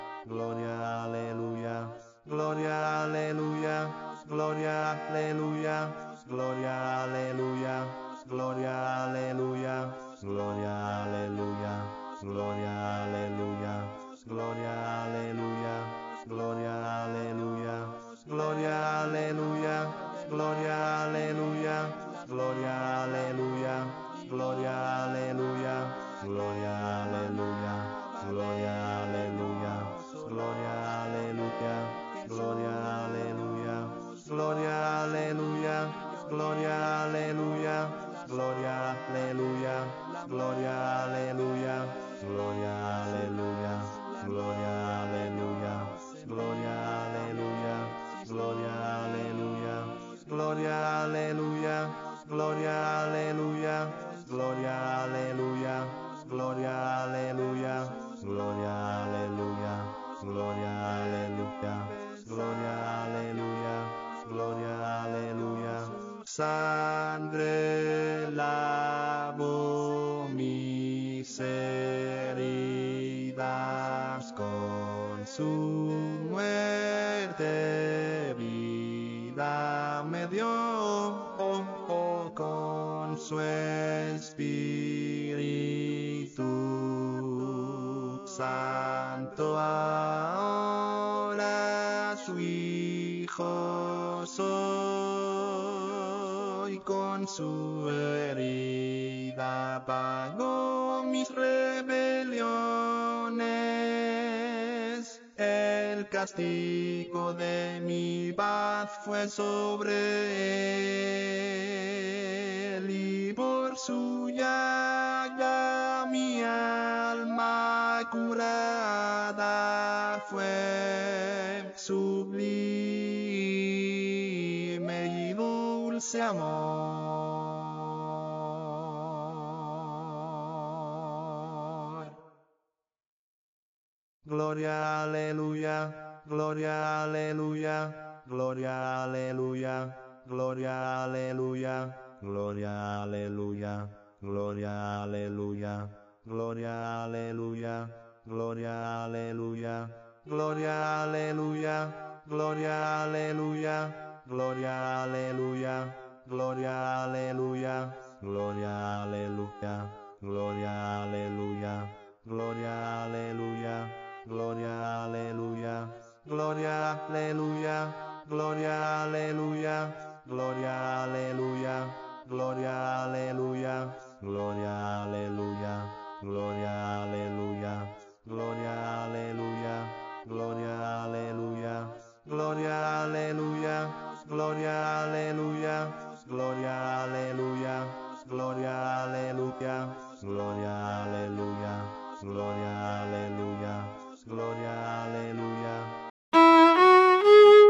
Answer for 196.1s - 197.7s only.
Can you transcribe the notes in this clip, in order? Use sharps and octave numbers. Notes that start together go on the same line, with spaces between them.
E4
F#4
G#4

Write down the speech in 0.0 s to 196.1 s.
gloria, aleluya, gloria, aleluya, gloria, aleluya, gloria, aleluya, gloria, aleluya, gloria, aleluya, gloria, aleluya, gloria, aleluya, gloria, aleluya, gloria, aleluya, gloria, aleluya, gloria, aleluya, gloria, aleluya, gloria, aleluya, gloria, aleluya, gloria, aleluya, gloria, aleluya, gloria, aleluya, gloria, aleluya, gloria, aleluya, gloria, aleluya, gloria, aleluya, gloria, aleluya, gloria, aleluya, gloria, aleluya. Sangre lavó mis heridas con su muerte vida me dio oh, oh, con su espíritu santo ahora su hijo soy. Con su herida pagó mis rebeliones. El castigo de mi paz fue sobre fue sublime y dulce amor. Gloria, aleluya, gloria, aleluya, gloria, aleluya, gloria, aleluya, gloria, aleluya, gloria, aleluya, gloria, aleluya, gloria, aleluya, gloria, aleluya, gloria, aleluya, gloria, aleluya, gloria, aleluya, gloria, aleluya, gloria, aleluya, gloria, aleluya, gloria, aleluya, gloria, aleluya, gloria, aleluya, gloria, aleluya, gloria, aleluya, gloria, aleluya, gloria, aleluya,